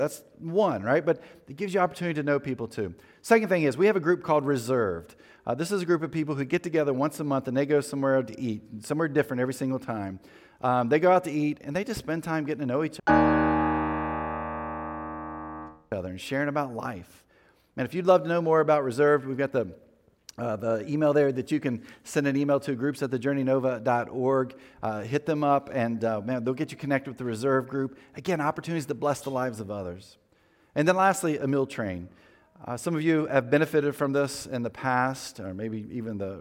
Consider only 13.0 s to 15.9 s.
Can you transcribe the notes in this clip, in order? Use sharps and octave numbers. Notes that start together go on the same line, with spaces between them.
D#2 D#4 D5 G#5 F#6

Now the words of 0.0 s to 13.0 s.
That's one, right? But it gives you opportunity to know people too. Second thing is we have a group called Reserved. Uh, this is a group of people who get together once a month and they go somewhere to eat, somewhere different every single time. Um, they go out to eat and they just spend time getting to know each